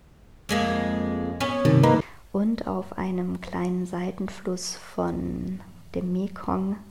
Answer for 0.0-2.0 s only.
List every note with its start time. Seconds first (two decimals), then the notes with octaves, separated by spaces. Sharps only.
0.49 F2 G#3 A#3
1.40 B3 C#4
1.65 G2 C3 D#3
1.83 A#3 D#4 A#4 B4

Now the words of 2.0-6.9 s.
und auf einem kleinen Seitenfluss von dem Mekong,